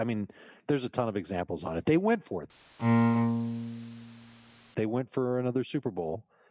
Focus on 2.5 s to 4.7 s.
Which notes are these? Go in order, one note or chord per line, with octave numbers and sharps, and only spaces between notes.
A#2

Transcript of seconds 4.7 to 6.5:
They went for another Super Bowl,